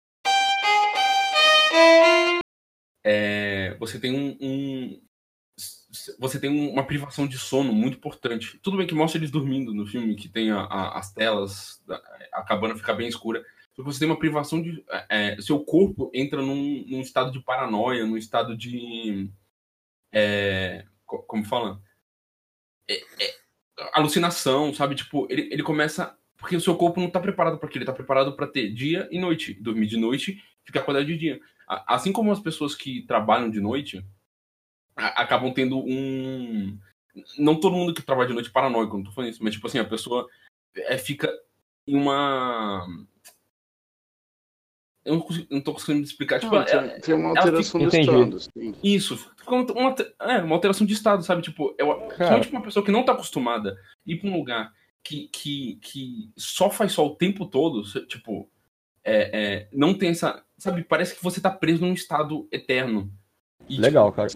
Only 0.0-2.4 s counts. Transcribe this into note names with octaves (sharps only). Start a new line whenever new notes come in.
G5
G#4
G5
D#5
E4
F4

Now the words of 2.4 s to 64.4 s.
É, você tem um, um, você tem uma privação de sono muito importante. Tudo bem que mostra eles dormindo no filme, que tem a, a, as telas, a, a cabana fica bem escura. Você tem uma privação de. É, é, seu corpo entra num, num, estado de paranoia, num estado de. É, como fala? É, é, alucinação, sabe? Tipo, ele, ele começa. Porque o seu corpo não tá preparado para aquilo, ele tá preparado para ter dia e noite. Dormir de noite, ficar acordado de dia. Assim como as pessoas que trabalham de noite acabam tendo um. Não todo mundo que trabalha de noite é paranoico, não tô falando isso, mas tipo assim, a pessoa é, fica em uma eu não, consigo, não tô conseguindo explicar. Tipo, tem, ela, tem, uma alteração fica... de estado. Sim. Isso. Uma, é, uma alteração de estado, sabe? Tipo, eu, principalmente uma pessoa que não tá acostumada a ir pra um lugar que, que, que só faz sol o tempo todo, tipo, é, é, não tem essa. Sabe, parece que você tá preso num estado eterno. E, Legal, tipo, cara.